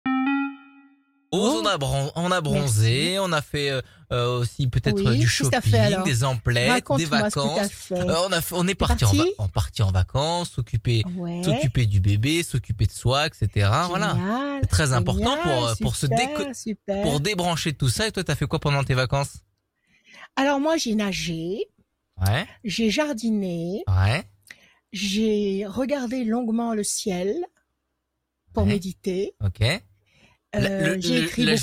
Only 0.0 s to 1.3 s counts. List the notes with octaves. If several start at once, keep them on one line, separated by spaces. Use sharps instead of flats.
C4
C#4